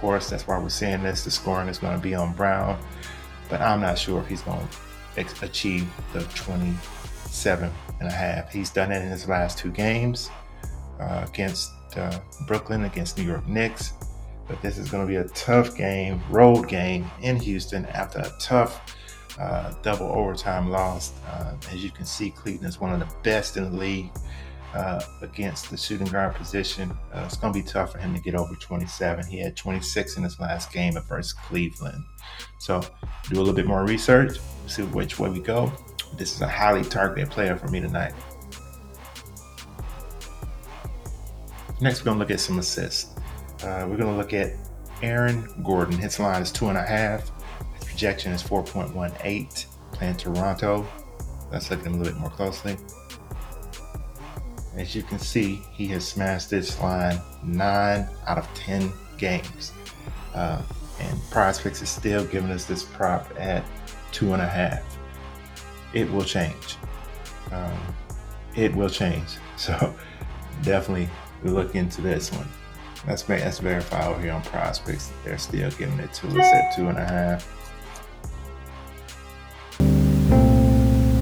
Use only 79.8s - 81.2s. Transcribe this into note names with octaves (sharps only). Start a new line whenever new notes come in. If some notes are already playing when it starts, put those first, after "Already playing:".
Already playing: D2 D3 G3 C4
C2 A#2 A3 C4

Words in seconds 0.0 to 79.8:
course that's why we're seeing this. The scoring is going to be on Brown, but I'm not sure if he's going to ex- achieve the 27 and a half. He's done it in his last two games uh, against uh, Brooklyn, against New York Knicks, but this is going to be a tough game, road game in Houston after a tough uh, double overtime loss. Uh, as you can see, Cleveland is one of the best in the league uh, against the shooting guard position. Uh, it's going to be tough for him to get over 27. He had 26 in his last game versus Cleveland. So do a little bit more research, see which way we go. This is a highly targeted player for me tonight. Next, we're going to look at some assists. Uh, we're going to look at Aaron Gordon. His line is two and a half. His projection is 4.18. Playing Toronto. Let's look at him a little bit more closely. As you can see, he has smashed this line nine out of 10 games. Uh, and Prize is still giving us this prop at two and a half. It will change. Um, it will change. So definitely look into this one. That's that's verified over here on prospects. They're still giving it to us at two and a half.